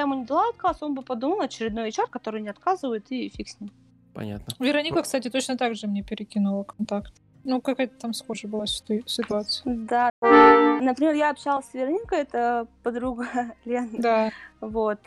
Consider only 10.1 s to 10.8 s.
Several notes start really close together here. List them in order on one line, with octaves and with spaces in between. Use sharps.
A#3 G4 D4 A4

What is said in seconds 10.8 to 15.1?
например, я общалась с Вероникой, это подруга Лены, Да. вот,